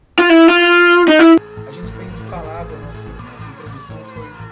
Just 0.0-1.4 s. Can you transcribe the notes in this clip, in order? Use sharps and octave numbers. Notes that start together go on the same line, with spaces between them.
F4
E4
F4
D#4
E4